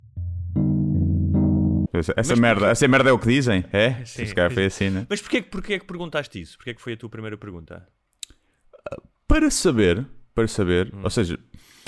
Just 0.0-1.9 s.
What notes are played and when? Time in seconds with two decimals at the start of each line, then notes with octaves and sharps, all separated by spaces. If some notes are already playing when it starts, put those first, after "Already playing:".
0.17 F2
0.56 D3 G3 B3 D#4
0.95 F2
1.34 D3 G3 B3 D#4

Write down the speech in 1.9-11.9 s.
Essa, merda, essa merda é o que dizem? É? Sim. Se foi assim, né? Mas porquê, porquê é que perguntaste isso? Porquê é que foi a tua primeira pergunta? Para saber, para saber, Hum. ou seja,